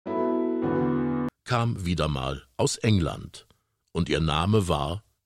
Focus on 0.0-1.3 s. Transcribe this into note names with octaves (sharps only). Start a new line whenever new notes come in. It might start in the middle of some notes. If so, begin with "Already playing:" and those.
F#3 B3 E4 A4
E2 D3 F#3 B3 F#4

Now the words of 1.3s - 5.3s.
kam wieder mal aus England, und ihr Name war